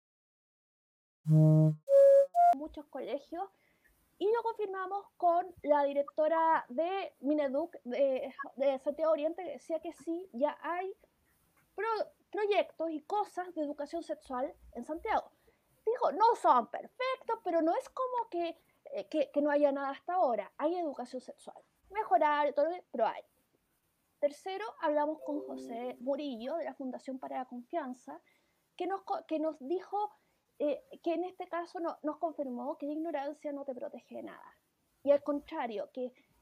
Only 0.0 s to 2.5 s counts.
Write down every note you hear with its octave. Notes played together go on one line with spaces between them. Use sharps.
D#3
C#5
F5